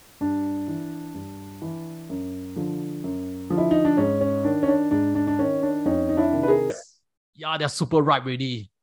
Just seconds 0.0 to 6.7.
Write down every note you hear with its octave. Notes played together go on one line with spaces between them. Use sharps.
G2 D4
E3
G2
E3
F#2
D3 F3
F#2
D3 F3
E4
D#4
D4
G#2 C#4
C#4
D#3 D4
C#4
D4
G#2 D4
D4
D4
D#3 C#4
D4
F2 C#4 D#4
D#4
D4 E4
C3 D#3
B4
G#4 A#4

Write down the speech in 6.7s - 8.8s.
is, yeah, they're super ripe already.